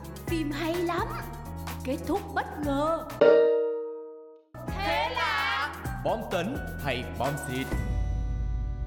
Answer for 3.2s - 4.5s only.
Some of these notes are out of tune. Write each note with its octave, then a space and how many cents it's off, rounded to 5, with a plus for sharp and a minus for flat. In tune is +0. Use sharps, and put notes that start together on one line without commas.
D#4 +15 A#4 +0 D5 +0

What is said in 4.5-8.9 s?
Thế là Bom tấn hay bom xịt